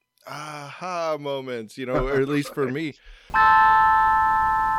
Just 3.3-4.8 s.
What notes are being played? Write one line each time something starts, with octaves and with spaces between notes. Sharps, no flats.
A5 C6 E6 G6 A6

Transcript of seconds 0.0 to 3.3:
aha moments, you know, or at least for me.